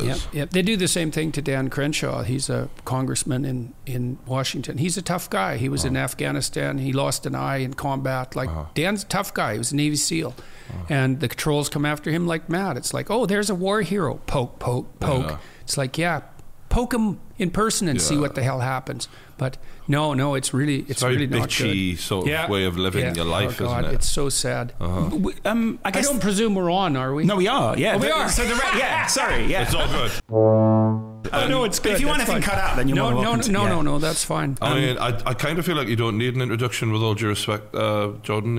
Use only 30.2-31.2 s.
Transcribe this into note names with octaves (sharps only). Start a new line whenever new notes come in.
A2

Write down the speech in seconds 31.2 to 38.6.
Uh, no, it's But if you want anything cut out, then you're no, no, to- no, yeah. no, no. That's fine. I mean, I, I kind of feel like you don't need an introduction with all due respect, uh, Jordan.